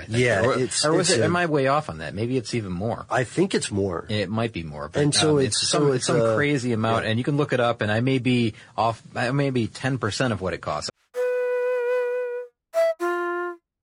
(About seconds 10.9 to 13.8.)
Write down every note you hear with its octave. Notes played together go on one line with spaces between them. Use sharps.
B4
E5
F4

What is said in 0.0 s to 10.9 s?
I think. Yeah, or, it's- or was it's it? a- am I way off on that? Maybe it's even more. I think it's more. It might be more, but And so um, it's- some, so it's it's, some uh, crazy amount, yeah. and you can look it up. And I may be off. I may be ten percent of what it costs.